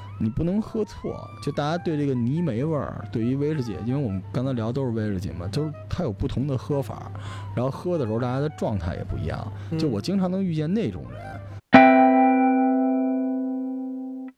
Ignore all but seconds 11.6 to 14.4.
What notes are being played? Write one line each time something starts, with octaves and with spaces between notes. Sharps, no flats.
C4 B4 E5 G5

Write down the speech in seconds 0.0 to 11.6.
你不能喝错，就大家对这个泥煤味儿，对于威士忌，因为我们刚才聊都是威士忌嘛，就是它有不同的喝法，然后喝的时候大家的状态也不一样。就我经常能遇见那种人，